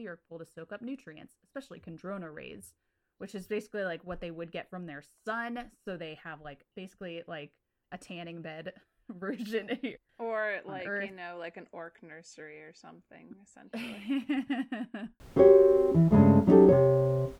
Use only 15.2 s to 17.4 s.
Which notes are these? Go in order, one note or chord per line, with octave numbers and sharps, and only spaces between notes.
C4 F#4 G4 A#4 C#5
E3
G2 C#3 G#3 A3
F#3 C#4 D#4 F4 G4 A4
C3 C4 C#5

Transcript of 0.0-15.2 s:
Yeerk pool to soak up nutrients, especially Kandrona rays, which is basically like what they would get from their sun. So they have like basically like a tanning bed version here. Or like, Earth. you know, like an orc nursery or something, essentially.